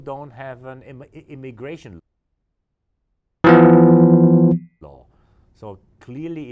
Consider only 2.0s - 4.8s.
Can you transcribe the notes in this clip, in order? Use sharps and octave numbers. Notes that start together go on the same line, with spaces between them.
E3 F3 B3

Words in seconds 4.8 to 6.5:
law. So clearly,